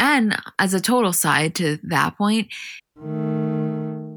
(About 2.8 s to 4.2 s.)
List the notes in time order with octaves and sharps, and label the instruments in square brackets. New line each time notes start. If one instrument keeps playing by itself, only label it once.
[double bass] D#3 A3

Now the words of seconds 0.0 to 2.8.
And as a total side to that point,